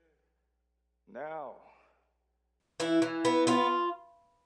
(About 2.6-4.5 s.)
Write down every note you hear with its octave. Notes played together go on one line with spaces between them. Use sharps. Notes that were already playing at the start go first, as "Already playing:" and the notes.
E3 E4
E3
B3
B3 F4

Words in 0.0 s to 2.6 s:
Now,